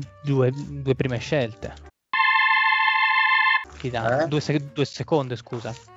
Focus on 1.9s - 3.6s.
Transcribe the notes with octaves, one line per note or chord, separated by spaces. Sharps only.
A5 C6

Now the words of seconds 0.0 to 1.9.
Due, due prime scelte?